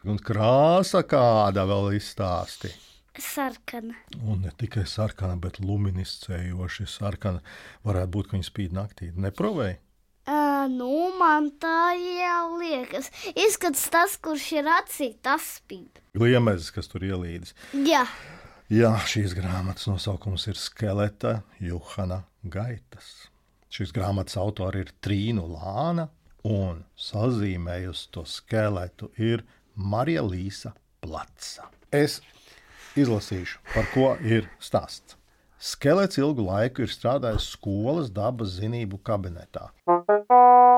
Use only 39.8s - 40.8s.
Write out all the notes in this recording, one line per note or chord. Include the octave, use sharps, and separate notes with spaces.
F3
G#3
B3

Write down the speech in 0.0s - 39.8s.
Un krāsa kāda vēl izstāsti. sarkana. Un ne tikai sarkana, bet luminiscējoši sarkana. Varētu būt, ka viņi spīd naktī. Neprovēji? Ā, nu, man tā jau liekas. Izskatās tas, kurš ir acī, tas spīd. Liemezis, kas tur ielīdis. Jā, Jā, šīs grāmatas nosaukums ir Skeleta Johana Gaitas. Šīs grāmatas autori ir Trīna Lāna, un sazīmējusi to skeletu ir Marija Līsa Platsa. Es izlasīšu, par ko ir stāsts. Skelets ilgu laiku ir strādājis skolas dabas zinību kabinetā.